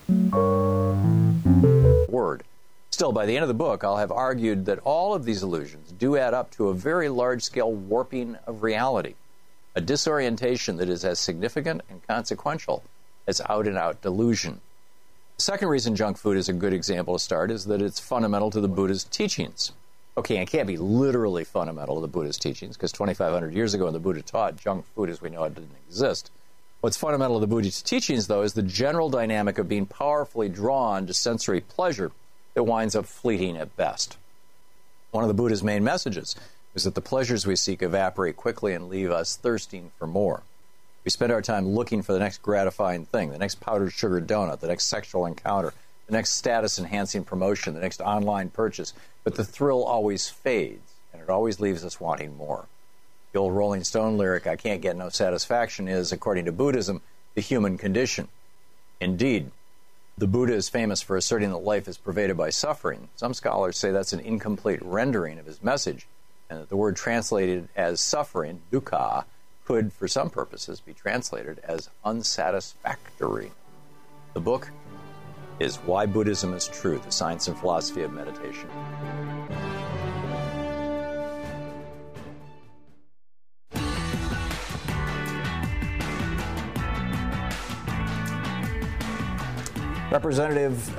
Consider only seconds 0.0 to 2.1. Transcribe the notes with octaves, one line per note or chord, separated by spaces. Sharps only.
F#3 A3
G2 A#4 C#5 C#6
A2 E3
F#2 F3 C4 C#4
C3 A4
D#2 A4 B4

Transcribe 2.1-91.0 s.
word. Still, by the end of the book, I'll have argued that all of these illusions do add up to a very large scale warping of reality, a disorientation that is as significant and consequential as out and out delusion. The second reason junk food is a good example to start is that it's fundamental to the Buddha's teachings. Okay, it can't be literally fundamental to the Buddha's teachings because 2,500 years ago when the Buddha taught, junk food as we know it didn't exist. What's fundamental to the Buddha's teachings, though, is the general dynamic of being powerfully drawn to sensory pleasure that winds up fleeting at best. One of the Buddha's main messages is that the pleasures we seek evaporate quickly and leave us thirsting for more. We spend our time looking for the next gratifying thing, the next powdered sugar donut, the next sexual encounter, the next status enhancing promotion, the next online purchase, but the thrill always fades, and it always leaves us wanting more. The old Rolling Stone lyric, I can't get no satisfaction, is, according to Buddhism, the human condition. Indeed, the Buddha is famous for asserting that life is pervaded by suffering. Some scholars say that's an incomplete rendering of his message, and that the word translated as suffering, dukkha, could, for some purposes, be translated as unsatisfactory. The book is Why Buddhism is True The Science and Philosophy of Meditation. Representative